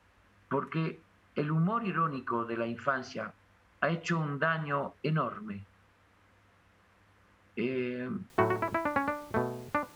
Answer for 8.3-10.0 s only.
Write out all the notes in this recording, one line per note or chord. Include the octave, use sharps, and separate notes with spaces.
A2 F#3 A3 F#4
F#4
E4
E4
D4
C#4
D4
B2 A3
D4